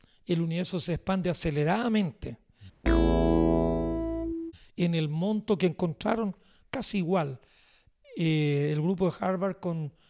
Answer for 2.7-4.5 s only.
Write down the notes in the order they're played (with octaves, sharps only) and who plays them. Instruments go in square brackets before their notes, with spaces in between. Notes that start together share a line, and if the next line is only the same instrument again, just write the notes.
[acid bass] A1 [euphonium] E2 [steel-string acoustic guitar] E4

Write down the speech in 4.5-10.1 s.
en el monto que encontraron casi igual. Eh, el grupo de Harvard con,